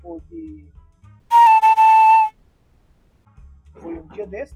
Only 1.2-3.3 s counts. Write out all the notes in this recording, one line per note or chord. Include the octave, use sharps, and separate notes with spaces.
A#5
A5
A5
A5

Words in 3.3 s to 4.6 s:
foi um dia desse,